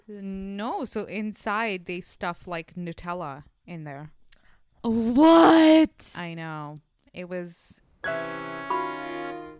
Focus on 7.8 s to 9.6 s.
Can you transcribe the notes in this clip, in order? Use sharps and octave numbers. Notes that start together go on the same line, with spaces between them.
C3 E3 C#4 E5 F#6 G#6
D#3 F4 F#4 B5 C#6